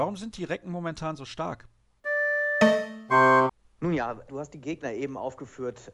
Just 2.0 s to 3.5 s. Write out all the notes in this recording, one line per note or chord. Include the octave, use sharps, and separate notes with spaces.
D5
A3 D#5
C3 C5 C6 C#6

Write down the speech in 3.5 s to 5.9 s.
Nun ja, du hast die Gegner eben aufgeführt.